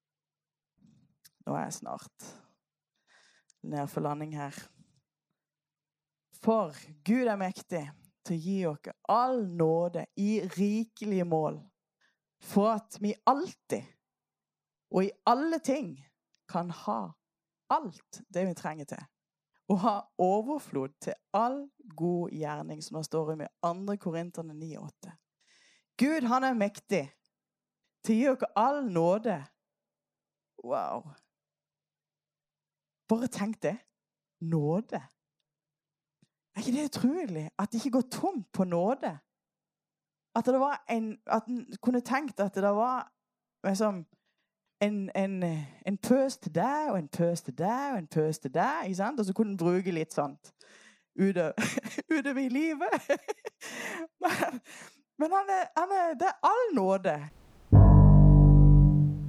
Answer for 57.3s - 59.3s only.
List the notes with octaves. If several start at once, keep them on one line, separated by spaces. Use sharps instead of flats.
G1 G2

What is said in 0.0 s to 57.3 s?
Nå er jeg snart ned for landing her. For Gud er mektig til å gi oss all nåde i rikelige mål, for at vi alltid og i alle ting kan ha alt det vi trenger til. Og ha overflod til all god gjerning, som det står i med 2. Korinterne 9,8. Gud, han er mektig til å gi dere all nåde. Wow. Bare tenk det. Nåde. Er ikke det utrolig? At det ikke går tomt på nåde? At, det var en, at en kunne tenkt at det var liksom, en, en, en, pøs til deg og en pøs til deg og en pøs til deg. ikke sant? Og så kunne en bruke litt sånt utover i livet. Men, men han er, han er, det er all nåde